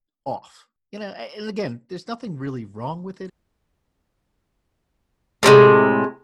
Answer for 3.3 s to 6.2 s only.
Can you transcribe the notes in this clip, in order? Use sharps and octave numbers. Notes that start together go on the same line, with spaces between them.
A2 C3 G3 G#3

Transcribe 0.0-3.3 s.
off. You know, and again, there's nothing really wrong with it.